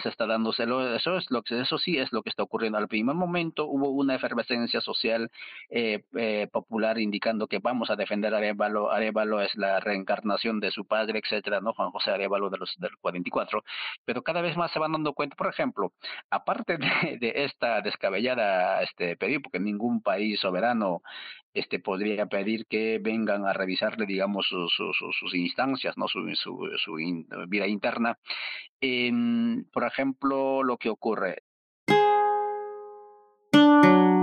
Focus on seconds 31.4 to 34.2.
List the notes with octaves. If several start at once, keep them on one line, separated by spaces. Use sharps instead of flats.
G#4 C5
D4
F#3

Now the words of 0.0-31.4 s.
se está dándoselo, eso, es lo que, eso sí es lo que está ocurriendo. Al primer momento hubo una efervescencia social eh, eh, popular indicando que vamos a defender a Arevalo, Arevalo es la reencarnación de su padre, etcétera, ¿no? Juan José Arevalo de los del 44, pero cada vez más se van dando cuenta, por ejemplo, aparte de, esta descabellada este porque ningún país soberano este podría pedir que vengan a revisarle, digamos, sus instancias, no su, su, vida interna. por ejemplo, lo que ocurre,